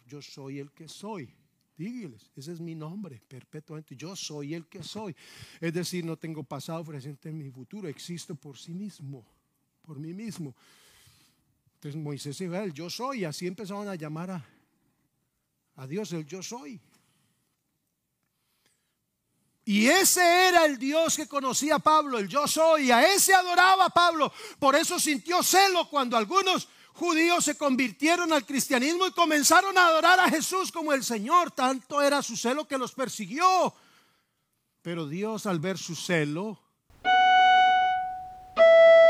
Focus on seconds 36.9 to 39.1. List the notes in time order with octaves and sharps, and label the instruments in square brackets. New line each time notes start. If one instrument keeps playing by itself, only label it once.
[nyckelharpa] F#5
E5